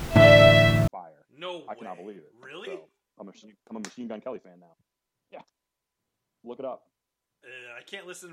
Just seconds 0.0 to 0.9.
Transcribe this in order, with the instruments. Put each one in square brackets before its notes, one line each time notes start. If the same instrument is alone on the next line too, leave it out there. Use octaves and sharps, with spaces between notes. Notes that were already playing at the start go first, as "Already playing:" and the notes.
[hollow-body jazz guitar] A2 D3 E3 [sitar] A3 D5 [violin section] E5